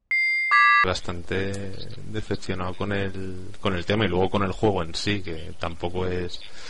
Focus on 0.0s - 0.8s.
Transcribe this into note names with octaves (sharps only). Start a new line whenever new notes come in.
C7
D6 G#6 B6